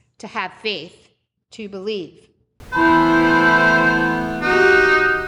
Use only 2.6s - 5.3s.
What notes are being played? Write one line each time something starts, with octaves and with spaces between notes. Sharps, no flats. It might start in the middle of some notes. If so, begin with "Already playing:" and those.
E3 A3 B3 E4 C5 A5 B5
D#4 F#4 G4 F#6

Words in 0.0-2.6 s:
to have faith to believe.